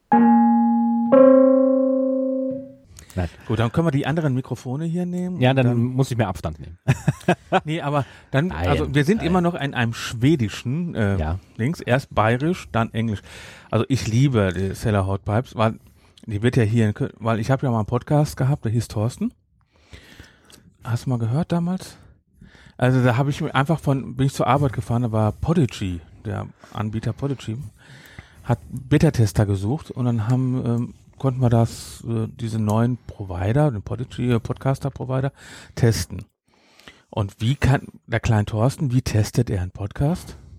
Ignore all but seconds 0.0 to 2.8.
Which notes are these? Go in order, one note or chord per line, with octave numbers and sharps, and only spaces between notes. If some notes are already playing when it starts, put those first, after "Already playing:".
A#3 G#5
C4 C5 C#5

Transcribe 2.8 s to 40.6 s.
Nein. Gut, dann können wir die anderen Mikrofone hier nehmen. Ja, und dann, muss ich mehr Abstand nehmen. Nee, aber dann, Nein, also wir sind nein. immer noch in einem schwedischen äh, Ja. Dings. Erst bayerisch, dann englisch. Also ich liebe die Cellar Hot Pipes, weil die wird ja hier, in weil ich habe ja mal einen Podcast gehabt, der hieß Thorsten. Hast du mal gehört damals? Also da habe ich mir einfach von, bin ich zur Arbeit gefahren, da war Podigy, der Anbieter Podigy, hat Beta-Tester gesucht und dann haben, ähm, konnten wir das, äh, diese neuen Provider, den Podigy äh, Podcaster-Provider, testen. Und wie kann der kleine Thorsten, wie testet er einen Podcast?